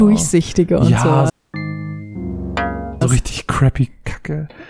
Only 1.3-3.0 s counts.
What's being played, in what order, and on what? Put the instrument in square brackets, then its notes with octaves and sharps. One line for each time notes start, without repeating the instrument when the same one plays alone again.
[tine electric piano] G#2 C7 [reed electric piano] D#3 D6 A6
[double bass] C#2 F#2 [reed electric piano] F#3 C4 F4
[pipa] C#3 [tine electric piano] A#3 F5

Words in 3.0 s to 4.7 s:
so richtig crappy Kacke.